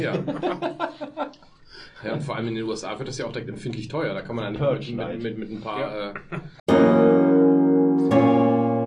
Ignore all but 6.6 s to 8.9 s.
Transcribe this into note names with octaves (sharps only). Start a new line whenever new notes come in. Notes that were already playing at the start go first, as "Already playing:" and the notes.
F#2 E3 A#3 C#4 D#5
A#2 A#3 C#4 C#5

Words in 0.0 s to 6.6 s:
Ja. ja, und vor allem in den USA wird das ja auch direkt empfindlich teuer. Da kann man ja nicht mit, mit, mit, mit ein paar, äh,